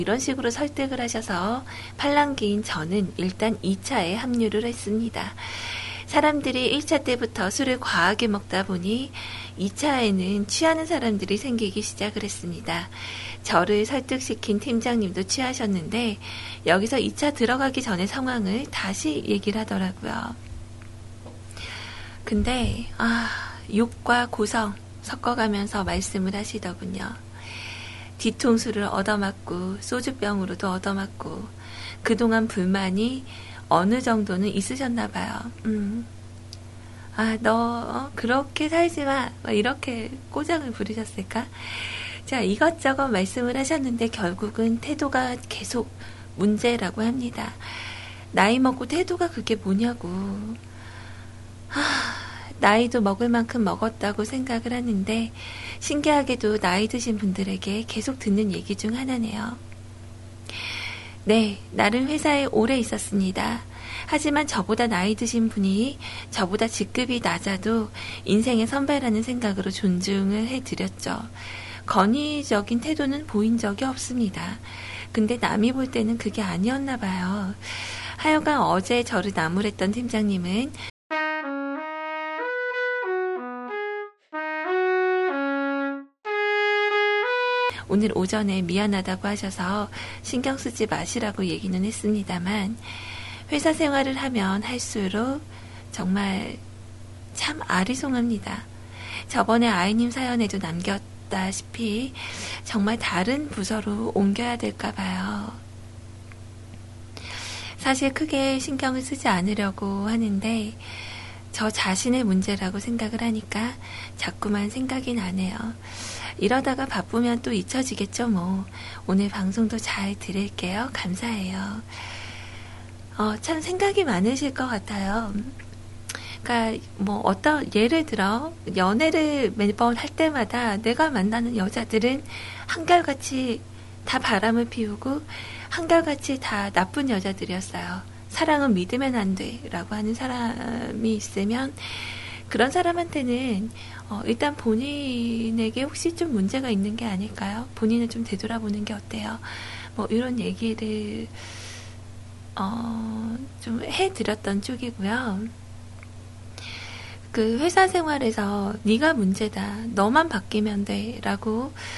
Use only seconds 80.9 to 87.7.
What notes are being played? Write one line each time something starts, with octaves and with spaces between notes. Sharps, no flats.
D#4
C#4
D#4
B4
B4
F#4
B3
G#4
D#4
F#4
C#4
G#4
G#4
B4